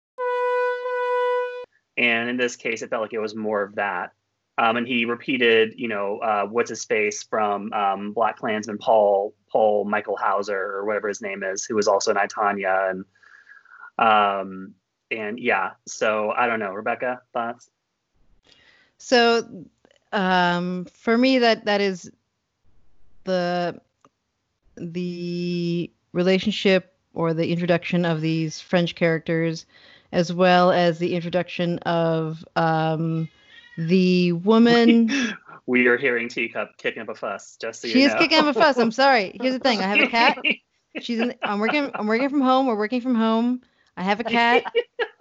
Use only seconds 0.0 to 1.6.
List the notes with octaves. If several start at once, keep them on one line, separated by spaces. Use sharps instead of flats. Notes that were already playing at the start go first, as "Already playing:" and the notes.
B4
B4